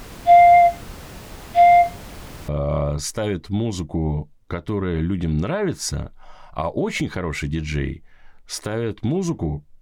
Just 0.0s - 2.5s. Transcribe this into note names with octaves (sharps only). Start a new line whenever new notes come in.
F5
F5